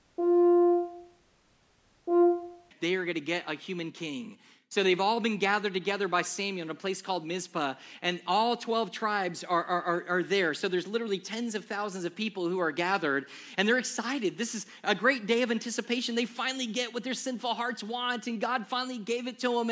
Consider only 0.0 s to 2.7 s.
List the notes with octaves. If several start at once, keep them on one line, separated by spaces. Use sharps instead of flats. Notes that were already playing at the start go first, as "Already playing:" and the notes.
F4
F4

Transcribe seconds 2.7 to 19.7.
They are going to get a human king. So they've all been gathered together by Samuel in a place called Mizpah, and all 12 tribes are, are, are, there. So there's literally tens of thousands of people who are gathered, and they're excited. This is a great day of anticipation. They finally get what their sinful hearts want, and God finally gave it to them,